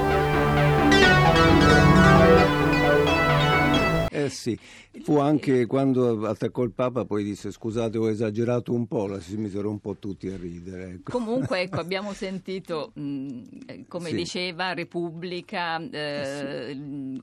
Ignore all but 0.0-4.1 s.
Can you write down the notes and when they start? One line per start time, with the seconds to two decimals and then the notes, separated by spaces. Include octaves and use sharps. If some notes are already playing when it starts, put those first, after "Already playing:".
Already playing: D2 D3 G4
0.11 D3
0.33 D2
0.57 D3
0.78 D2
0.92 G4
1.02 G1 F#4
1.25 E3
1.36 E4
1.48 F#2
1.61 E4
1.69 G1 F#4
1.92 G1 F#4
2.04 G4
2.15 E3
2.37 D3 B4
2.60 E2
2.73 B4
2.84 D3
3.07 E2 E5
3.29 D3
3.40 F#5
3.52 E2
3.74 A1 E5